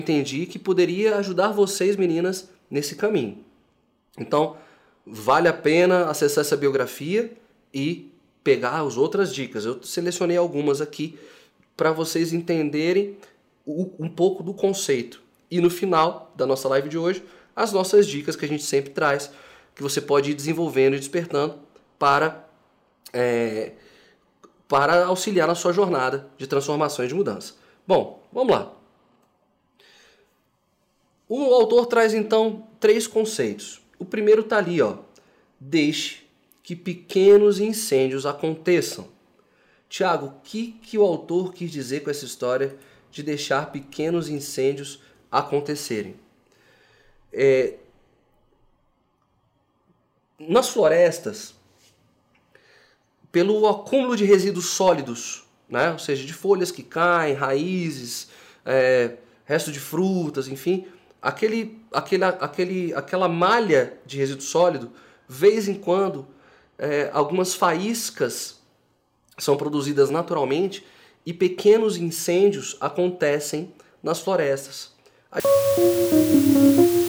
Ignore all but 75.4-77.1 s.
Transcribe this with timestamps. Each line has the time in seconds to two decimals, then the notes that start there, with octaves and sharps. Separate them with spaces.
75.45 C#5
75.77 F4
76.12 D#4
76.34 C#4
76.55 C#4
76.78 F4